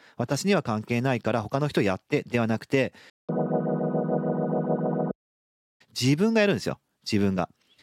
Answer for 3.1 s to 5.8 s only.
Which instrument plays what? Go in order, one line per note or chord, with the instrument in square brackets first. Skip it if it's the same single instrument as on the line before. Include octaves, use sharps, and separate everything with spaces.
[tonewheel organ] D#3 E3 F#3 G#3 B3